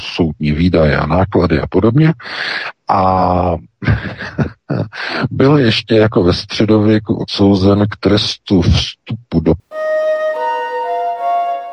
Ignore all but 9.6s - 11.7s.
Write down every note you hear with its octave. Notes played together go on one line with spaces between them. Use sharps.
D#5
B4 A#5
F5
C#5 F5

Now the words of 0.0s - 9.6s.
soudní výdaje a náklady a podobně. A byl ještě jako ve středověku odsouzen k trestu vstupu do